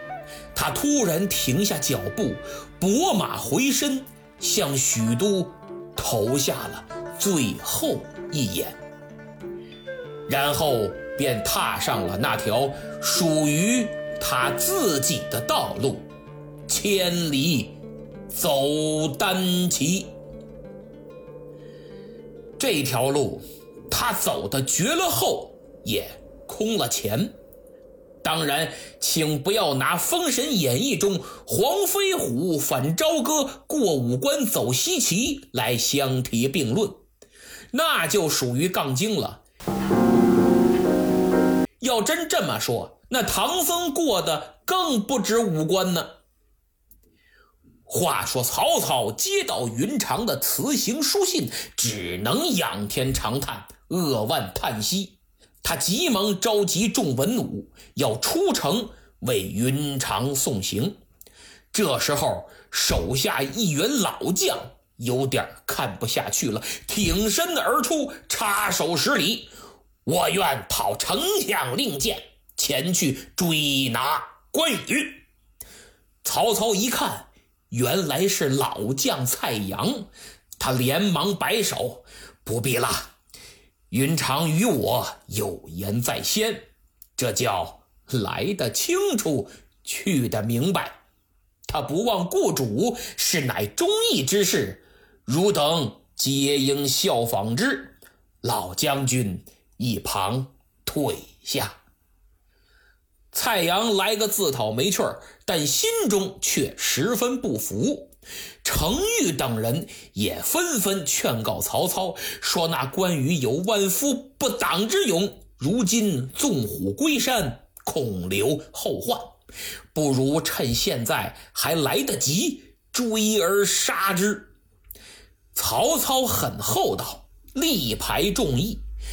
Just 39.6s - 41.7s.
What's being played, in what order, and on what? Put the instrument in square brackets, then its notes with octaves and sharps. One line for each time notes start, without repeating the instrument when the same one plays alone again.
[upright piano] C2
A#2 F#3 C4
C2
A#2 F#3 C4
F#3
C4 D#4 A#4
F#3
C4 D#4 A#4